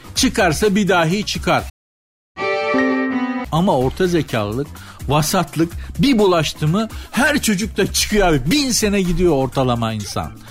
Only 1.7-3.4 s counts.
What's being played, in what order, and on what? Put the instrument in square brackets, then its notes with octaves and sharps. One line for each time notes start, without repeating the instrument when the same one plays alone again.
[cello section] G4 A4 D5
[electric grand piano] C4 A#6
[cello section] B3